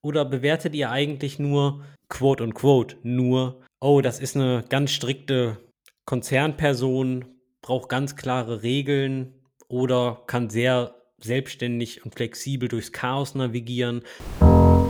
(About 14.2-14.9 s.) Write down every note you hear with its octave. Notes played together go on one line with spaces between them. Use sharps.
F1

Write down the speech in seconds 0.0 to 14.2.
Oder bewertet ihr eigentlich nur, quote und quote, nur, oh, das ist eine ganz strikte Konzernperson, braucht ganz klare Regeln oder kann sehr selbstständig und flexibel durchs Chaos navigieren?